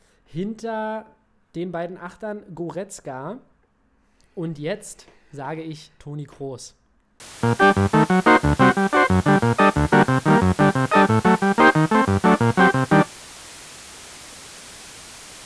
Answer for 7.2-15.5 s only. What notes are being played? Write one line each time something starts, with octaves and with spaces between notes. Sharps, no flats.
A#2
G3 D4 G4
G2
D#3 A3
F#3
A#3 D#4 F#4 C5
D2
C3 G3 C4 F#4
G3
D4 F#4 C5
F#2
D3 G3
A#2
G3 D4 A4 D#5
D2
D3 G3 A#3 F#4
C3
D#3 G3 A#3
F#2
D3 G3
C3
G3 D4 A4 D#5
A2
F#3 A3
G3
A#3 D#4 G4 C5
D#3
A3 C4
G2
F#3 A3 D4
A#2
F#3 C4 G4
C3
D#3 G3 D4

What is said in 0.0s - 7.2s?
hinter den beiden Achtern Goretzka und jetzt sage ich Toni Kroos.